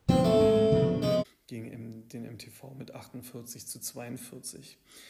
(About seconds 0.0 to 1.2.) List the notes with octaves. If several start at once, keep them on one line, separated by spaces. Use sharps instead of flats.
C3 F3 B3 C4 D4
A3
A2 G#3 C4
C3 F3 B3 D4
C3 F3 G#3 B3